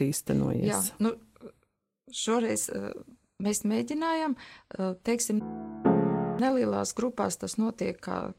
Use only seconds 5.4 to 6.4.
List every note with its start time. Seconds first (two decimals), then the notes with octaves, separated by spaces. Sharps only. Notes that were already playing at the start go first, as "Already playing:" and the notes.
Already playing: D2 E3
5.84 C#2 C#3 F3 A3